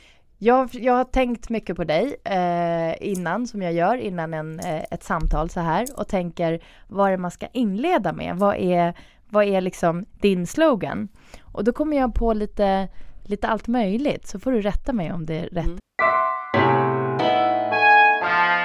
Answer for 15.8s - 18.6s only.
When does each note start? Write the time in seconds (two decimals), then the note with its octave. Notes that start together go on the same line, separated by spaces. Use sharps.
15.99 E5 F#5 C6 D6 B6
16.54 A2 C3 B3 E4 G#4 C#5 B6
17.19 B3 D#4 E4
17.71 A3 G#5
18.21 F3 A5 F6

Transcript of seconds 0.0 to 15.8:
Jag, jag har tänkt mycket på dig eh, innan, som jag gör innan en, eh, ett samtal så här och tänker vad är det man ska inleda med? Vad är, vad är liksom din slogan? Och då kommer jag på lite, lite allt möjligt, så får du rätta mig om det är rätt Mm.